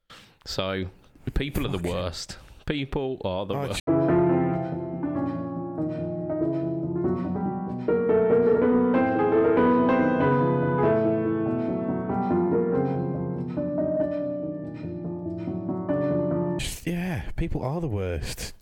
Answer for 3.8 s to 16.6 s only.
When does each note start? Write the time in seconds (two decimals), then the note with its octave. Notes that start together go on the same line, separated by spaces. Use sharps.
3.87 C#3 E3 E4
4.09 E3 F3 F4
4.29 E3 C4
4.51 C3
4.72 F3
4.94 F3
5.03 D4
5.15 A#2 C#4
5.36 F3
5.56 F3
5.77 A#2 D#3 D#4
5.98 F3
6.20 F3
6.30 D#4
6.41 C#3 E3 E4
6.62 F3
6.83 F3
6.96 F4
7.04 B2 F#3 F#4
7.25 F#3
7.35 G3 G4
7.46 F#3
7.68 B2
7.88 F#3 A#3 A#4
8.09 F#3 A3 A4
8.30 B2 A#3 A#4
8.47 A4
8.51 F#3 A#4
8.62 B3 B4
8.72 F#3
8.94 A2 C4 C5
9.15 E3 G#4
9.32 E3 A4
9.44 A#4
9.56 F#3 B3 B4
9.77 C3
9.88 C4 C5
9.99 D#3
10.20 C#3 B3 B4
10.41 F3
10.63 F3
10.78 G#4
10.83 A2 A3 A4
11.04 E3
11.25 E3
11.46 B2
11.68 F#3
11.89 F#3
12.09 B2 G3 G4
12.30 F3 F#3 F4
12.51 F#3 A#3 A#4
12.72 C#3 C4 C5
12.95 F3
13.15 F3
13.36 B2
13.57 F#3 D4 D5
13.78 F#3 D#4 D#5
13.95 D#5
14.00 F#3 D4 D5
14.21 C3
14.42 D#3
14.63 A#2
14.83 F3
15.05 F3
15.25 A2
15.47 F#3
15.69 F#3
15.89 C#3 D4 D5
16.11 F3
16.31 F3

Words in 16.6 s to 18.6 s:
just, yeah, people are the worst.